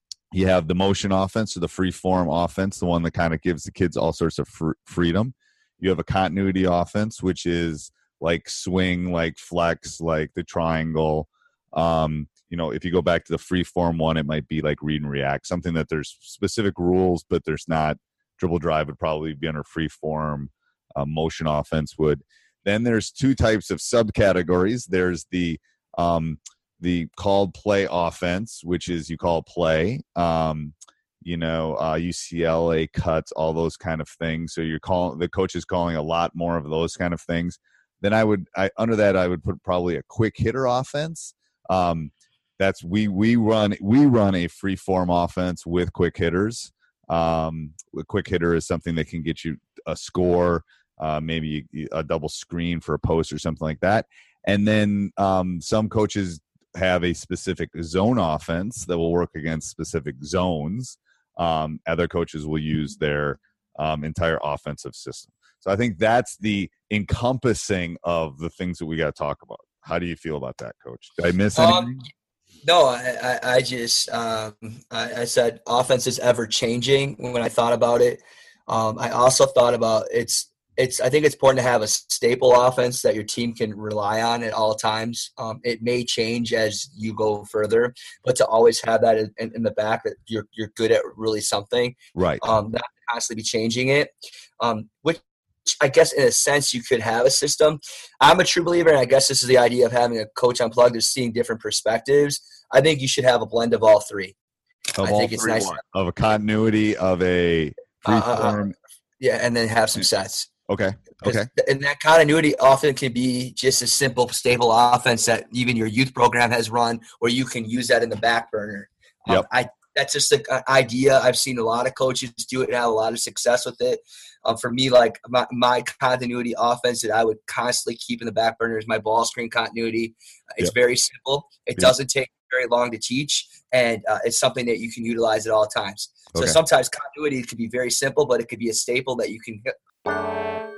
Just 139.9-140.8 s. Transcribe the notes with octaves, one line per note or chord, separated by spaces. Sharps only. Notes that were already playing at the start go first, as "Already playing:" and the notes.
F#2 A3 D4 G#4 D5 G6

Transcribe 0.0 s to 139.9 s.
you have the motion offense or the free form offense, the one that kind of gives the kids all sorts of fr- freedom. You have a continuity offense, which is like swing, like flex, like the triangle. Um, you know, if you go back to the free form one, it might be like read and react, something that there's specific rules, but there's not. Dribble drive would probably be under free form. Uh, motion offense would. Then there's two types of subcategories. There's the um, the called play offense, which is you call play. Um, you know, uh, UCLA cuts, all those kind of things. So you're calling the coach is calling a lot more of those kind of things. Then I would I, under that I would put probably a quick hitter offense. Um, that's we we run we run a free form offense with quick hitters. Um, a quick hitter is something that can get you a score uh, maybe a double screen for a post or something like that. And then um, some coaches have a specific zone offense that will work against specific zones. Um, other coaches will use their um, entire offensive system. So I think that's the encompassing of the things that we got to talk about. How do you feel about that, Coach? Did I miss um, anything? No, I, I, I just um, I, I, said offense is ever changing when I thought about it. Um, I also thought about it's it's I think it's important to have a staple offense that your team can rely on at all times. Um, it may change as you go further, but to always have that in, in, the back that you're you're good at really something, right? Um, not constantly be changing it, um, which I guess in a sense you could have a system. I'm a true believer, and I guess this is the idea of having a coach unplugged is seeing different perspectives. I think you should have a blend of all three. Of I think it's nice of a continuity of a uh, uh, uh yeah, and then have some sets. Okay. Okay. And that continuity often can be just a simple, stable offense that even your youth program has run, or you can use that in the back burner. Um, yep. I that's just an idea. I've seen a lot of coaches do it and have a lot of success with it. Um, for me, like my, my, continuity offense that I would constantly keep in the back burner is my ball screen continuity. It's yep. very simple. It yep. doesn't take very long to teach, and uh, it's something that you can utilize at all times. So okay. sometimes continuity could be very simple, but it could be a staple that you can